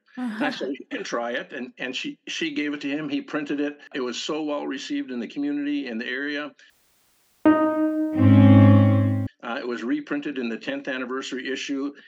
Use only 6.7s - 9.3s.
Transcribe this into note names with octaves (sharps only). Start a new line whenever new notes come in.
D#4
G#2 C4 C#4